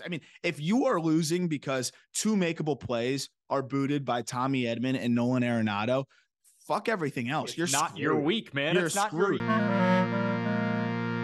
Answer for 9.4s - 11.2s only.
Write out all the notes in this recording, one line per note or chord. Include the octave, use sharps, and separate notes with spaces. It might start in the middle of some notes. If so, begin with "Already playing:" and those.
Already playing: A#2 F3 A#3
A3
G#3
G3
F#3
G3
G#3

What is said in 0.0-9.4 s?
I mean, if you are losing because two makeable plays are booted by Tommy Edman and Nolan Arenado, fuck everything else. It's You're not your week, man. You're it's not your screwed.